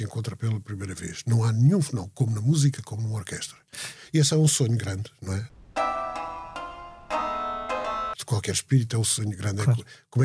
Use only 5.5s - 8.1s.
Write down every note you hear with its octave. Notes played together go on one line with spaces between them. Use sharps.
B3 E4 G4 E5
E3
F4
G#3 A3 B3 D#4
B2 A3 G#4 C5
A3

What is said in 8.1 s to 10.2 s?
De qualquer espírito é um sonho grande. É claro. É, como